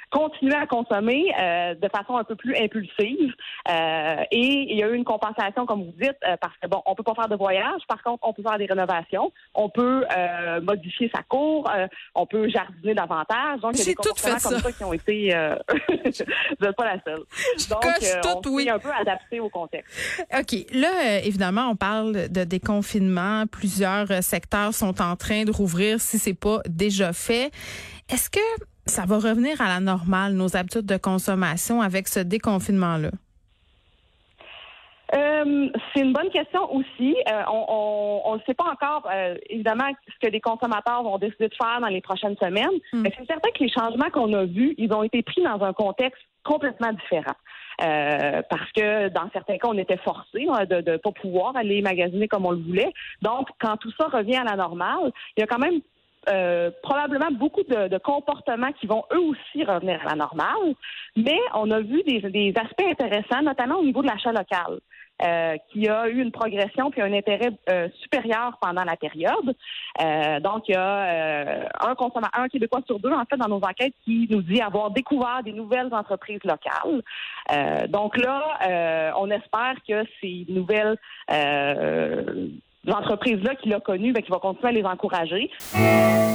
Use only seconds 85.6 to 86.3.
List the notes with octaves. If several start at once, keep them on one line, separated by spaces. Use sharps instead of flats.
A2 E3 A3 F#4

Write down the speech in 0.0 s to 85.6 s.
continuaient à consommer euh, de façon un peu plus impulsive. Euh, et il y a eu une compensation, comme vous dites, parce que bon, on peut pas faire de voyage. Par contre, on peut faire des rénovations. On peut modifier sa cour. on peut jardiner davantage. Donc, il y a des comportements comme ça. qui ont été. vous n'êtes pas la seule. Donc, on tout, oui. un peu adapté au contexte. OK. Là, euh, évidemment, on parle de déconfinement. Plusieurs euh, secteurs sont en train de rouvrir si c'est pas déjà fait. Est-ce que ça va revenir à la normale, nos habitudes de consommation avec ce déconfinement-là? Euh, c'est une bonne question aussi. on ne sait pas encore, évidemment, ce que les consommateurs vont décider de faire dans les prochaines semaines. Hmm. Mais c'est certain que les changements qu'on a vus, ils ont été pris dans un contexte complètement différent. Euh, parce que dans certains cas, on était forcé hein, de ne pas pouvoir aller magasiner comme on le voulait. Donc, quand tout ça revient à la normale, il y a quand même euh, probablement beaucoup de, comportements qui vont eux aussi revenir à la normale, mais on a vu des, aspects intéressants, notamment au niveau de l'achat local. Euh, qui a eu une progression puis un intérêt euh, supérieur pendant la période. Donc, il y a un consommateur, un Québécois sur deux, en fait, dans nos enquêtes, qui nous dit avoir découvert des nouvelles entreprises locales. donc là, on espère que ces nouvelles l'entreprise-là qui l'a connu, ben, qui va continuer à les encourager.